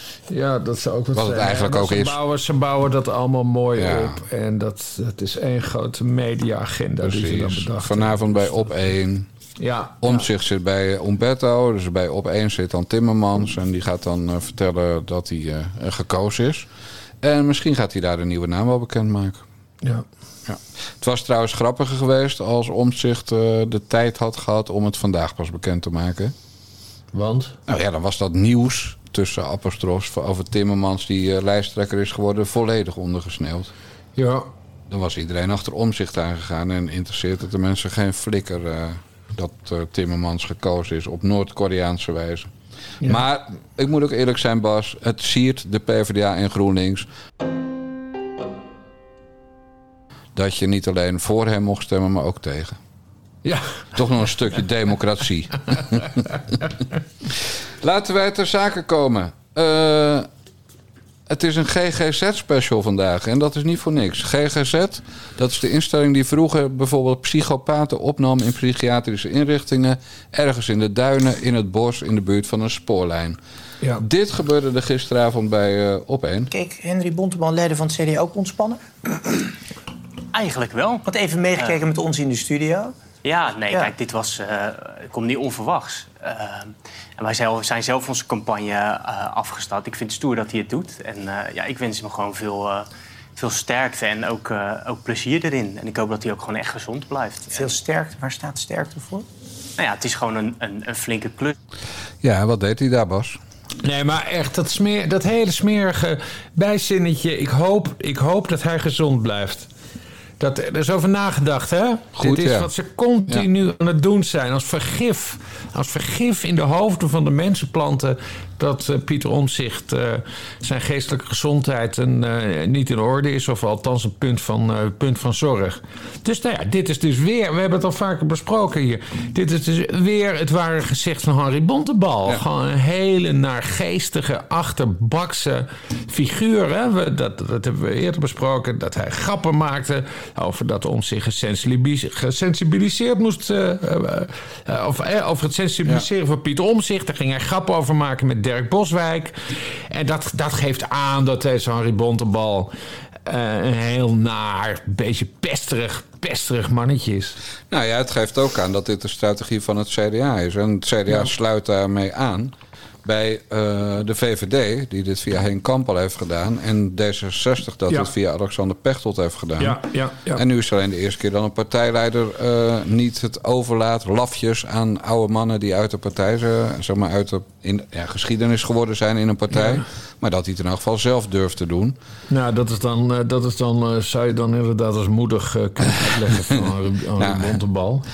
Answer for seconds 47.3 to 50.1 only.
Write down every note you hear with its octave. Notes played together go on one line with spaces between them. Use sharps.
D2 C#3 E3 G#3 C4
G4
C2 B2 G#3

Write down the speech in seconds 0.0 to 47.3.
Ja, dat zou ook wat Wat het zijn. eigenlijk ook ze is. Bouwen, ze bouwen dat allemaal mooi Ja. op. En dat, dat is één grote media-agenda die ze dan bedacht Vanavond bij Op 1. Ja, Omzicht zit bij Umberto, dus bij op één zit dan Timmermans. En die gaat dan eh, vertellen dat hij eh, eh, gekozen is. En misschien gaat hij daar een nieuwe naam wel bekendmaken. ja. Ja. Het was trouwens grappiger geweest als Omzicht eh, de tijd had gehad om het vandaag pas bekend te maken. Want? Nou ja, dan was dat nieuws tussen apostrofs over Timmermans die eh, lijsttrekker is geworden volledig ondergesneeuwd. Ja, Dan was iedereen achter Omzicht aangegaan en interesseert het de mensen geen flikker eh, dat Timmermans gekozen is op Noord-Koreaanse wijze. Ja. Maar ik moet ook eerlijk zijn, Bas, het siert de PvdA en GroenLinks